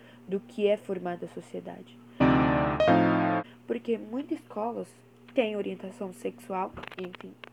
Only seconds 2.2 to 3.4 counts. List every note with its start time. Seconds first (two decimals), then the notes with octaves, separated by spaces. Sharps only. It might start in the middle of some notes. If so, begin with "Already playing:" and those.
Already playing: D2 C3 F3 C4 D#4 D5
2.80 D#5
2.87 A2 F3 C4 D#4 F5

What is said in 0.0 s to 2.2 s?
do que é formada a sociedade.